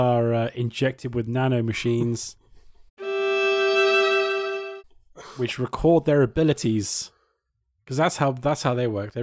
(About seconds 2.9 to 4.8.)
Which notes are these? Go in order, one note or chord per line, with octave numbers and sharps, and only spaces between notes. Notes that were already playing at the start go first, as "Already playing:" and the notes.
G4 E5